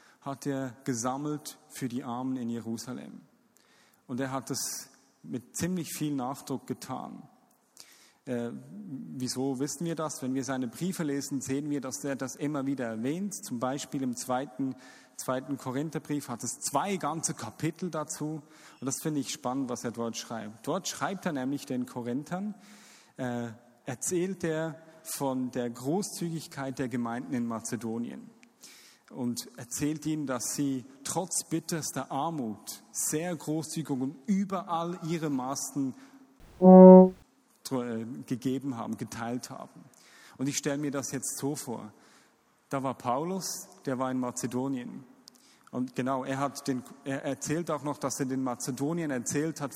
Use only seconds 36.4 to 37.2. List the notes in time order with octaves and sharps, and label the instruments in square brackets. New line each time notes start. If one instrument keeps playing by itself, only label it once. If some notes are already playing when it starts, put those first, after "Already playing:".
[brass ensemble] F#3